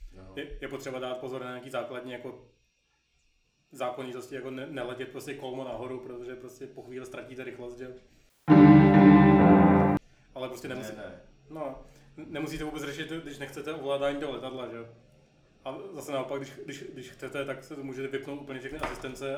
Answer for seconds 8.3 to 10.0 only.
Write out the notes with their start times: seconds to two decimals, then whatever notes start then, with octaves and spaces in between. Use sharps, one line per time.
8.48 D#2 D3 G3
8.94 D#2 D3 G3
9.39 G1 F2 D3 G3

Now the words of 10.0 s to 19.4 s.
Ale prostě nemusí, Ne, ne. No, nemusíte vůbec řešit, když nechcete ovládání toho letadla, že. A zase naopak, když, když, když chcete, tak se to můžete vypnout úplně všechny asistence